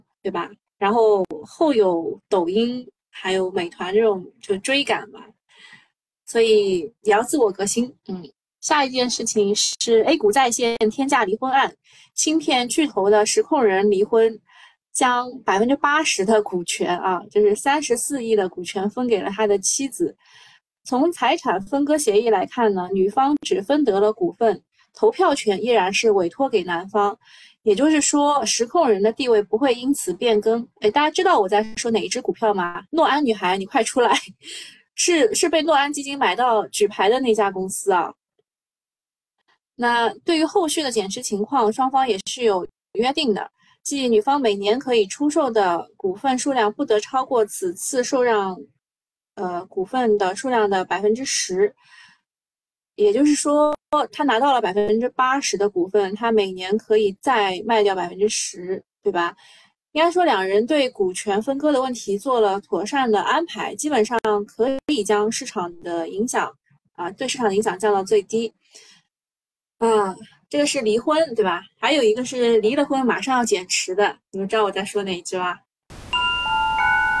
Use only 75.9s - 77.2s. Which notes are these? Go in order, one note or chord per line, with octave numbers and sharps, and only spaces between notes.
B5 F6 F7
A5 F6
G#5 B5 F#6 C#7